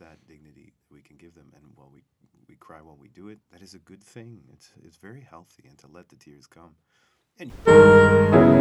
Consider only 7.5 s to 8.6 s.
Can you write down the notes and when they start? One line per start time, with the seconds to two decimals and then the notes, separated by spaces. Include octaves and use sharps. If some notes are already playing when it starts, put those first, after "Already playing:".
7.67 G2 D#3 G#3 A#4
8.32 C#3 F#3 B3 E4 G#4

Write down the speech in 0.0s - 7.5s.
that dignity that we can give them. And while we we cry while we do it, that is a good thing. It's it's very healthy, and to let the tears come. And